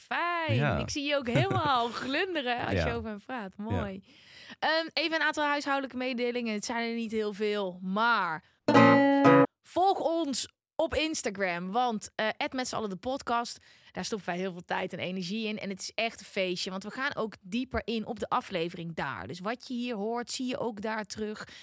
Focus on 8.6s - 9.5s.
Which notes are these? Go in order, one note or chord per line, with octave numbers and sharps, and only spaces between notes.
D4
A#2 F3 A#3 C#4
C#3 E3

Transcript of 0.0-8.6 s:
Fijn. Ja. Ik zie je ook helemaal glunderen als Ja. je over hem praat. Mooi. Ehm, even een aantal huishoudelijke mededelingen. Het zijn er niet heel veel, maar